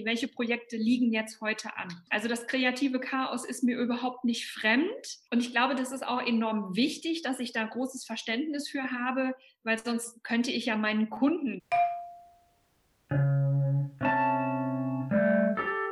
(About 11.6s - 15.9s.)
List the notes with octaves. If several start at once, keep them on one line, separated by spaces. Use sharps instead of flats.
F5
C#3
C3 C#4 A5
G3 A3
G4 A4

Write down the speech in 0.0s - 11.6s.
welche Projekte liegen jetzt heute an. Also das kreative Chaos ist mir überhaupt nicht fremd und ich glaube, das ist auch enorm wichtig, dass ich da großes Verständnis für habe, weil sonst könnte ich ja meinen Kunden